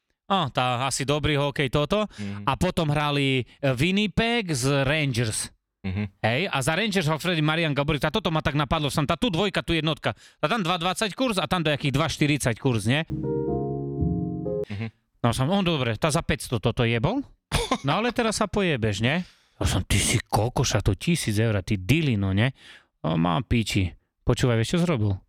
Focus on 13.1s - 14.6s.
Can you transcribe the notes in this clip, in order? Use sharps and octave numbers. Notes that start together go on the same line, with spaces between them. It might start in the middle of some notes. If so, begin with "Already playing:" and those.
Already playing: C#2 C3 D#3
G4 A#4
C#2 C#3 F4 G#4
F2 C3 D#3
D#3 G#4 C5